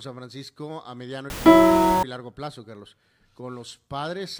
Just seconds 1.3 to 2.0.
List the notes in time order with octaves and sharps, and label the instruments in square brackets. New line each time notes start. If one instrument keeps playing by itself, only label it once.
[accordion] F#3 [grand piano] E4